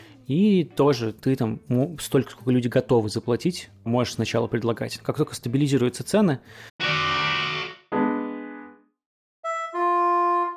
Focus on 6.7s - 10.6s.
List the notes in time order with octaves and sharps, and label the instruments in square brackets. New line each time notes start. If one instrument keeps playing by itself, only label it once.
[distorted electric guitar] F#4 D5
[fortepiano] G#3 B3 D4
[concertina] E5
F4